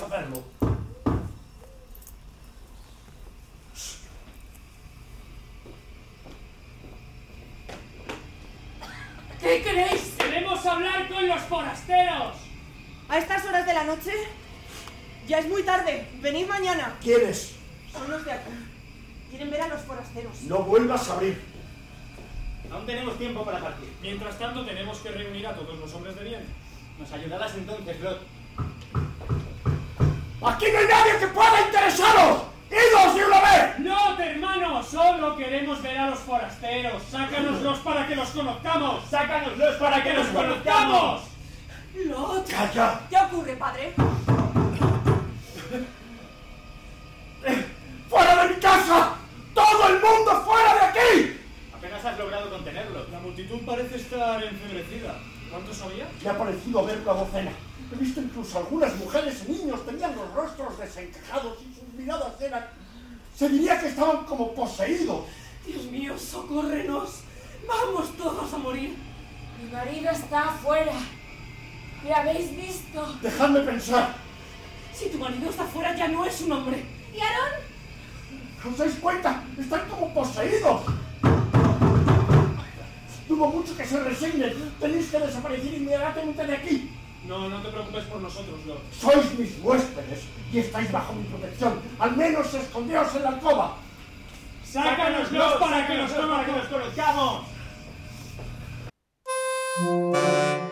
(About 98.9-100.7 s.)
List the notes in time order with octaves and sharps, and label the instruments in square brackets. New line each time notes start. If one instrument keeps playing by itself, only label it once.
[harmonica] C5
[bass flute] F3
[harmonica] D3 F#4 D5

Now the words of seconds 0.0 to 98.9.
hacerlo? ¿Qué queréis? ¡Queremos hablar con los forasteros! ¿A estas horas de la noche? Ya es muy tarde. Venid mañana. ¿Quiénes? Son los de acá. Quieren ver a los forasteros. No vuelvas a abrir. Aún tenemos tiempo para partir. Mientras tanto, tenemos que reunir a todos los hombres de bien. ¿Nos ayudarás entonces, Lord? ¡Aquí no hay nadie que pueda interesaros! ¡Idos de una vez! ¡No, hermano! Solo queremos ver a los forasteros. ¡Sácanoslos para que los conozcamos! ¡Sácanoslos para que los conozcamos! Lot. ¡Calla! ¿Qué ocurre, padre? ¡Fuera de mi casa! ¡Todo el mundo fuera de aquí! Apenas has logrado contenerlos. La multitud parece estar enfebrecida. ¿Cuántos había? Me ha parecido ver una docena. He visto incluso algunas mujeres y niños tenían los rostros desencajados y sus miradas eran... Se diría que estaban como poseídos. Dios mío, socórrenos. Vamos todos a morir. Mi marido está afuera. ¿Le habéis visto? Dejadme pensar. Si tu marido está afuera, ya no es un hombre. ¿Y Aarón? ¿Os dais cuenta? Están como poseídos. Dudo mucho que se resignen. Tenéis que desaparecer inmediatamente de aquí. No, no te preocupes por nosotros, Lord. Sois mis huéspedes y estáis bajo mi protección. Al menos escondeos en la alcoba. ¡Sácanoslos para que los para que los conozcamos!